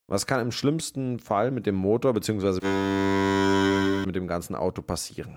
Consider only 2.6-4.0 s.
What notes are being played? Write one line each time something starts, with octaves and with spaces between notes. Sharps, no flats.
G2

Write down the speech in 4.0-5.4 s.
mit dem ganzen Auto passieren?